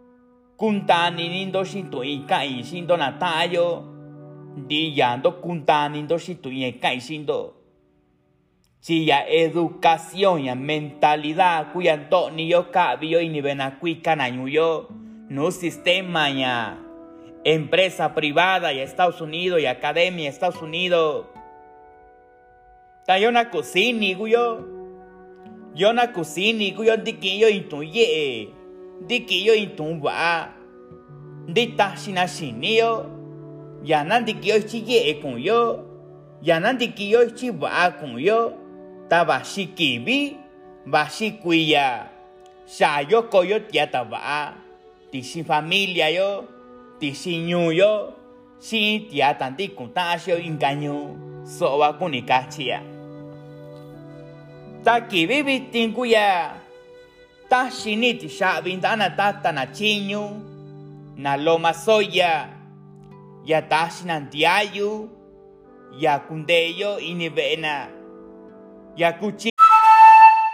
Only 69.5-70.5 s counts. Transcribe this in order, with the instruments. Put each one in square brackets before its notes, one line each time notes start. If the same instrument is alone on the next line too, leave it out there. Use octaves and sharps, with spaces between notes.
[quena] E6
A5
A5